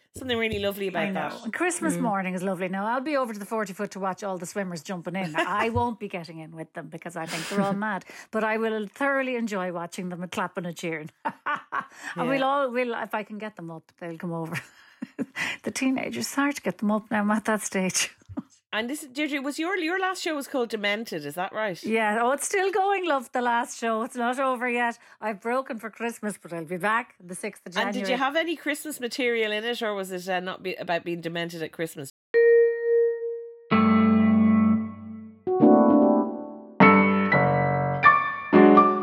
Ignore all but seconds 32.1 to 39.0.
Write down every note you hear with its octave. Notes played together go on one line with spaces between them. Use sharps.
A#4
G2 A3
F#4
A3 A#3 C4 D4 E4 F#4
C4 D4 E4
G4
G2 A4 E6 C#7
F#1 B6
C#6 D6 A6 D7
F#3 G#3 D4 F#4
D6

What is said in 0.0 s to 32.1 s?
Something really lovely about that. Christmas mm. morning is lovely. Now, I'll be over to the 40 foot to watch all the swimmers jumping in. I won't be getting in with them because I think they're all mad, but I will thoroughly enjoy watching them and clapping and cheering. and yeah. we'll all, we'll, if I can get them up, they'll come over. the teenagers, it's hard to get them up now. I'm at that stage. And this, Deirdre, was your your last show was called Demented? Is that right? Yeah. Oh, it's still going. Love the last show. It's not over yet. I've broken for Christmas, but I'll be back the sixth of January. And did you have any Christmas material in it, or was it uh, not be about being demented at Christmas?